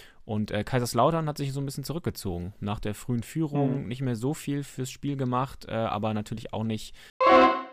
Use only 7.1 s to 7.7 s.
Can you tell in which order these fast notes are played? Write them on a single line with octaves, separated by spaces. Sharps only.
C5 C#5 E4 F#4 C4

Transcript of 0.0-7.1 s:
Und äh, Kaiserslautern hat sich so ein bisschen zurückgezogen. Nach der frühen Führung mhm. nicht mehr so viel fürs Spiel gemacht, äh, aber natürlich auch nicht